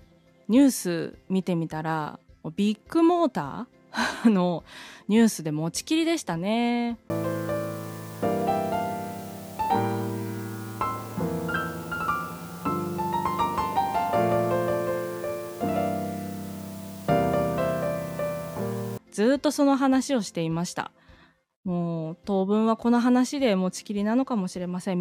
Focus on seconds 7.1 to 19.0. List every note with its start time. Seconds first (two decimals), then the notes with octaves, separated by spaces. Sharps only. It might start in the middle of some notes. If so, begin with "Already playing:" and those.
Already playing: A2 E3 A3 D5
7.24 C5
7.49 D5
8.22 G2 E3 G3 A#3 D5 F5
8.41 F5
8.47 E5 G5
8.72 F5 A5
9.59 A5
9.70 A2 G3 A#3 G5 A#5
10.81 C6 E6
11.17 F2 E3 A#3
11.49 F6
11.54 E6 G6
11.92 F6
12.00 E6
12.08 D6 F6
12.65 G2 D3 F3 C6 E6
12.98 A5
13.13 A#5
13.25 C6
13.39 A#5 D6
13.57 A5 C6
13.76 G5 A#5
13.94 F5 A5
14.13 A#2 F3 A3 D5 F5
14.32 D5
14.51 C5
14.68 D5
14.87 C5
15.24 D5
15.61 G2 E3 A#3 F5
15.68 E5
15.76 D5 F5
17.08 E2 C3 G3 A#3 D5 F5
17.33 D5
17.58 C5 E5
17.82 D5
18.19 D5
18.56 A#2 G3 A#3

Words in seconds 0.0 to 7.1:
ニュース見てみたらビッグモーターあのニュースで持ちきりでしたね。